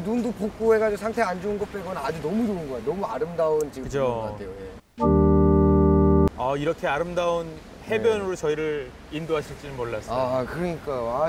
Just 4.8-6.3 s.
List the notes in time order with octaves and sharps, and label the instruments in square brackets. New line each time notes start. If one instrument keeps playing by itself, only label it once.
[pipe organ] D#2 D#3 G3 D4 G4